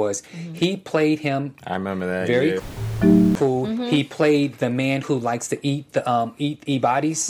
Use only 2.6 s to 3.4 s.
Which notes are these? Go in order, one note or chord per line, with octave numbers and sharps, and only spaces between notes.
A2
F#3 A3 D#4 G4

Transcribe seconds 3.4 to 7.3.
cool. Mm-hmm. He played the man who likes to eat the um eat e bodies.